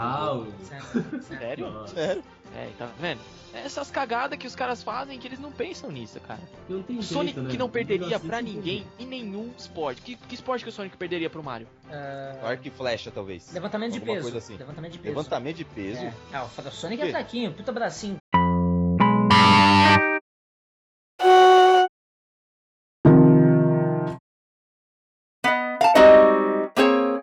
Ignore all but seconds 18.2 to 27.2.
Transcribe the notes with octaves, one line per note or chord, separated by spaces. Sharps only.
F2 B5
B1 G#3 B5
G2
D#4 G4
F#4 F#5
C3 D#3 F3
B3 D#5
F5 A5
G3 G#3 C4 D#4 F#4 D#5
A#3 C4 G#4 C#5